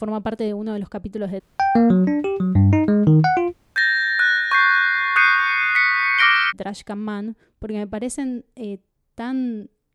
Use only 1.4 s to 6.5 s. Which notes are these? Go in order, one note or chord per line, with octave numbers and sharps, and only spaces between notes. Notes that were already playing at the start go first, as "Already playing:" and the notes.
G5
A#3
F#3
D4
G4
F#3
G2
D#4
G#3
D#3
F#5
F4
G6 A6 A#6
F#6
C#6 G6 C7
D#6 F#6 G6 C7 C#7 D#7
B6 C#7
D6 F6 A#6 D7 G7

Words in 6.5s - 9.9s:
Trash Can Man, porque me parecen eh, tan